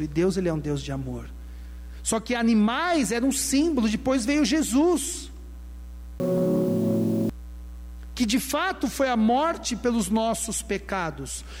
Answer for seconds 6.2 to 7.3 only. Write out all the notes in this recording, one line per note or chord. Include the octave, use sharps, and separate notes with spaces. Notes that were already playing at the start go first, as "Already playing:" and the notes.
Already playing: C#3 F3 B3 F#4 C#5
G#1 G#2
A1 A2